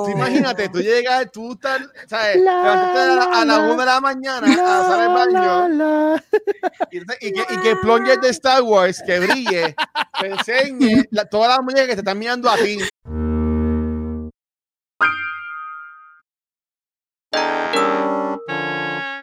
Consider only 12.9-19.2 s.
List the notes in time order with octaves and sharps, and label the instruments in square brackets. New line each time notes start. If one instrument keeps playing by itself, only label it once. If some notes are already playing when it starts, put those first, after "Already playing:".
[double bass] D#2
[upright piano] D#6 F6 G6 C7 D7
[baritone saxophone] E2 [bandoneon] D4 A4 G5 [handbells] D#5 A#5
[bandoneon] G3 C#4 D4 [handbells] A#4 E6
[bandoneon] D3 F3 [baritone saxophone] C#4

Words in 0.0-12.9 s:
tú imagínate, tú llegas, tú estás, ¿sabes? La, a la, a la la, una de la mañana a hacer el baño. La, la. Y, que, y que el plunger de Star Wars que brille, te enseñe la- todas las muñecas que te están mirando a ti.